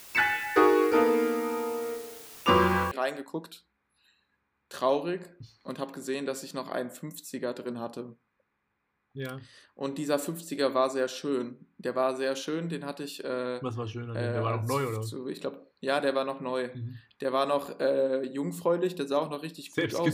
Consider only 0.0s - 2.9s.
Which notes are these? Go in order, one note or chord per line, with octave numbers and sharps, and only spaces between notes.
G#5 F#6 A6 B6 C#7 E7
D#4 F#4 G#4 A#4
A#3 B3 D#4 A4 A#4
F2 F#3 B4 C6 D6 F7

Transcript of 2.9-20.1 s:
reingeguckt, traurig, und habe gesehen, dass ich noch einen 50er drin hatte. Ja. Und dieser 50er war sehr schön. Der war sehr schön, den hatte ich. Äh, Was war schön äh, Der war noch neu, oder? Zu, ich glaube, ja, der war noch neu. Mhm. Der war noch äh, jungfräulich, der sah auch noch richtig gut Selbst aus.